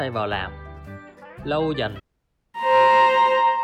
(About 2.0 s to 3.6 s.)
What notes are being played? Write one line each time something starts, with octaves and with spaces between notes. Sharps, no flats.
C5 A#5